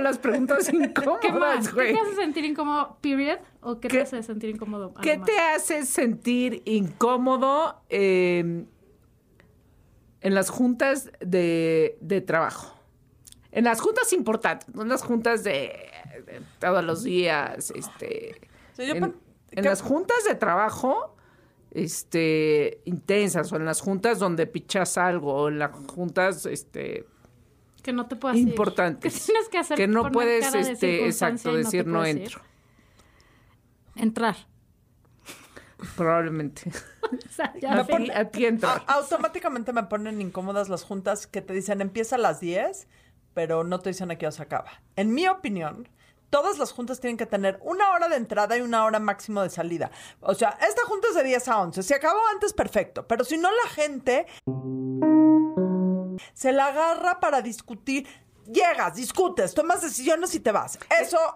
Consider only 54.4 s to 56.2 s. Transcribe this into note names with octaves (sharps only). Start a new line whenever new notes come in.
C3
D#4
F#3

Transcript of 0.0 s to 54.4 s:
las preguntas ¿Qué más? incómodas, ¿Qué te hace sentir incómodo, period? ¿O qué, te ¿Qué- hace sentir incómodo? ¿Qué te hace sentir incómodo eh, en las juntas de, de trabajo? En las juntas importantes, no en las juntas de, de todos los días, este, Sí, yo en, pen- en ¿qué- las juntas de trabajo, este, intensas, o en las juntas donde pichas algo, o en las juntas, este, Que no te puedas ir. importantes. ¿Qué tienes que hacer? Que no puedes, este, exacto, decir no ir? entro. Entrar. Probablemente. O sea, ya ti, a ti automáticamente me ponen incómodas las juntas que te dicen empieza a las 10, pero no te dicen a qué hora se acaba. En mi opinión, todas las juntas tienen que tener una hora de entrada y una hora máximo de salida. O sea, esta junta es de 10 a 11. Si acabó antes, perfecto. Pero si no, la gente